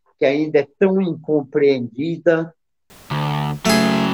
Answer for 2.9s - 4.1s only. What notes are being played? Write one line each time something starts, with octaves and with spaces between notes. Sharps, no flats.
D2
C#3 F#3 A3 G#4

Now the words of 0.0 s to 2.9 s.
que ainda é tão incompreendida,